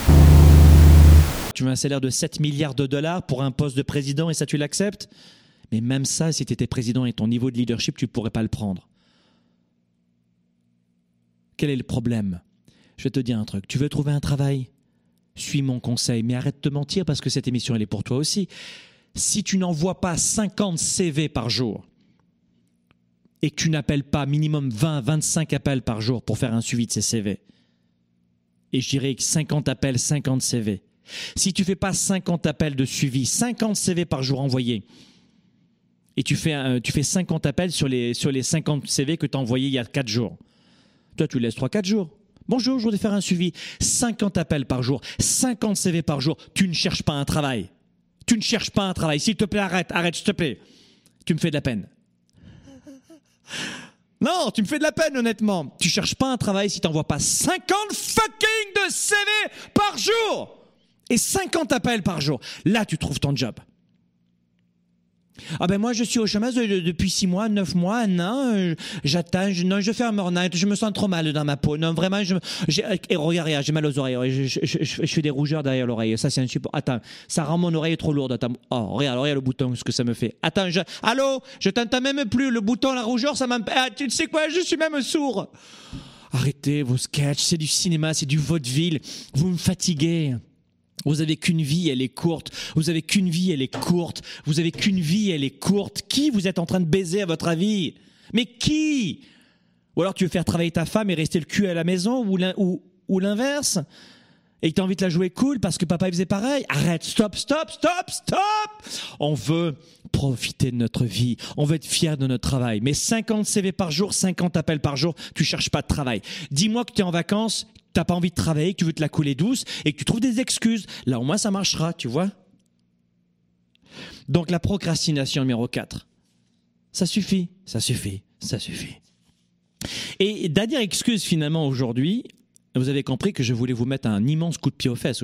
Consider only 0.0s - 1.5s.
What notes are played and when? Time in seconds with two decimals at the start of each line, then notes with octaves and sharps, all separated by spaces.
0.07 D#2 D3 F3 C#4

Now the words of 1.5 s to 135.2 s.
Tu veux un salaire de 7 milliards de dollars pour un poste de président et ça tu l'acceptes? Mais même ça, si tu étais président et ton niveau de leadership, tu pourrais pas le prendre. Quel est le problème? Je vais te dire un truc. Tu veux trouver un travail? Suis mon conseil, mais arrête de te mentir parce que cette émission, elle est pour toi aussi. Si tu n'envoies pas 50 CV par jour et que tu n'appelles pas minimum 20, 25 appels par jour pour faire un suivi de ces CV, et je dirais que 50 appels, 50 CV, si tu fais pas 50 appels de suivi, 50 CV par jour envoyés, et tu fais, tu fais 50 appels sur les, sur les 50 CV que tu as envoyés il y a 4 jours, toi, tu laisses 3-4 jours. Bonjour, je voudrais faire un suivi. 50 appels par jour, 50 CV par jour. Tu ne cherches pas un travail. Tu ne cherches pas un travail. S'il te plaît, arrête, arrête, s'il te plaît. Tu me fais de la peine. Non, tu me fais de la peine, honnêtement. Tu cherches pas un travail si t'envoies pas 50 fucking de CV par jour et 50 appels par jour. Là, tu trouves ton job. Ah ben moi je suis au chômage de- de- depuis six mois, neuf mois, un an. euh, J'attends, non, je fais un burn-out, je me sens trop mal dans ma peau. Non, vraiment, je, j'ai, et regarde, j'ai mal aux oreilles. Je, je, je, fais des rougeurs derrière l'oreille. Ça c'est insupportable. Attends, ça rend mon oreille trop lourde. Attends, oh regarde, regarde le bouton, ce que ça me fait. Attends, je, allô, je t'entends même plus. Le bouton, la rougeur, ça m'empêche. Ah, tu sais quoi, je suis même sourd. Arrêtez vos sketchs, c'est du cinéma, c'est du vaudeville. Vous me fatiguez. Vous avez qu'une vie, elle est courte. Vous avez qu'une vie, elle est courte. Vous avez qu'une vie, elle est courte. Qui vous êtes en train de baiser à votre avis? Mais qui? Ou alors tu veux faire travailler ta femme et rester le cul à la maison ou l'in- ou, ou l'inverse? Et que t'as envie de la jouer cool parce que papa il faisait pareil? Arrête, stop, stop, stop, stop. On veut profiter de notre vie. On veut être fier de notre travail. Mais 50 CV par jour, 50 appels par jour, tu cherches pas de travail. Dis-moi que tu es en vacances, t'as pas envie de travailler, que tu veux te la couler douce et que tu trouves des excuses. Là au moins ça marchera, tu vois. Donc la procrastination numéro 4. Ça suffit, ça suffit, ça suffit. Et dernière excuse finalement aujourd'hui, vous avez compris que je voulais vous mettre un immense coup de pied aux fesses